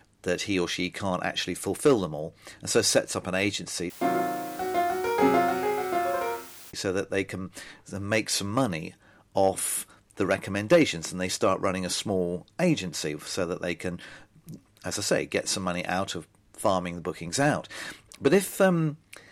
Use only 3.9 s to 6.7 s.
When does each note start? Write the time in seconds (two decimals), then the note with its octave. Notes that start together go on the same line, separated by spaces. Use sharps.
4.01 C3 D#3 F#3 F4
4.15 F4
4.59 F#4
4.74 F4
4.90 F#4
5.04 A#4
5.18 C3 F#3 G#4
5.34 F4
5.48 F#4
5.63 G#4
5.78 F#4
5.92 F4
6.05 C#5
6.13 C5
6.21 A#4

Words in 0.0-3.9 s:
that he or she can't actually fulfil them all, and so sets up an agency